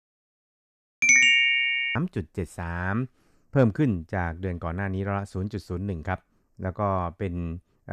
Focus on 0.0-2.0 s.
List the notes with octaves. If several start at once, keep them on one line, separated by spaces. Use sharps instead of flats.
D7
C#7
A#6
F7